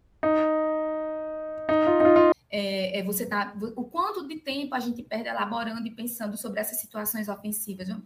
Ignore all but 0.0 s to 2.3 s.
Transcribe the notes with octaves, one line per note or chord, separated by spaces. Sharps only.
D#4
D#4
F4
D#4
F4
F4